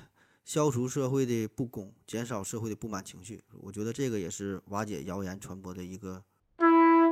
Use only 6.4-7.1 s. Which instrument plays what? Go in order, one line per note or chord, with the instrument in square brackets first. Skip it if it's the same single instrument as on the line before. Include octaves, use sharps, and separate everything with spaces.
[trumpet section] E4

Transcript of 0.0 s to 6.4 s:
消除社会的不公，减少社会的不满情绪，我觉得这个也是瓦解谣言传播的一个